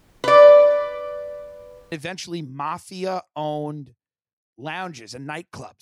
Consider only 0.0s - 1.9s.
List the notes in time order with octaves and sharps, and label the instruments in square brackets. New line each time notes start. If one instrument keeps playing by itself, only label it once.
[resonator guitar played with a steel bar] B4 D5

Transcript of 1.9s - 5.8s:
eventually mafia owned lounges and nightclubs.